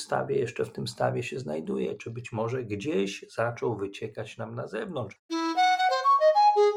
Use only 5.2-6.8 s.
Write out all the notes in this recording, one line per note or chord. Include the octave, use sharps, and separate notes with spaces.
E4
F#5
F#5
C5
C#6
D#5
G#5
G#4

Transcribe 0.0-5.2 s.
stawie, jeszcze w tym stawie się znajduje, czy być może gdzieś zaczął wyciekać nam na zewnątrz.